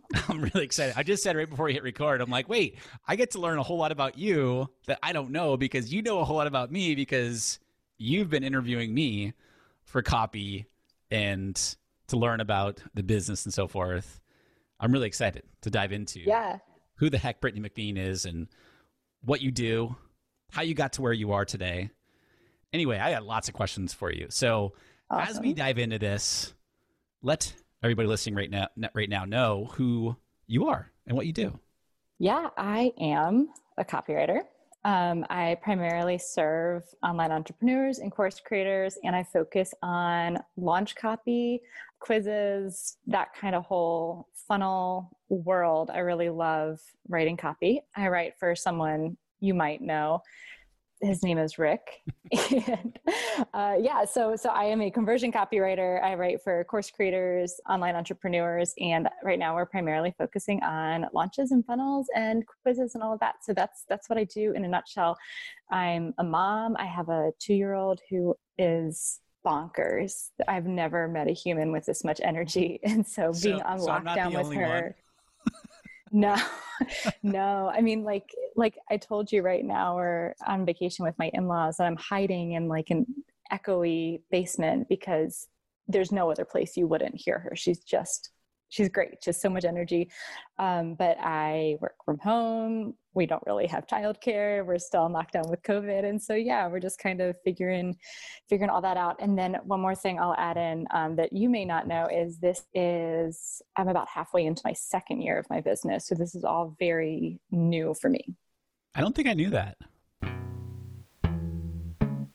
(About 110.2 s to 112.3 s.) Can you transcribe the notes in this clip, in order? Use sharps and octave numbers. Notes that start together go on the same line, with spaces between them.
F#2 B2
E2 E3 F3
C#3 G#3 A3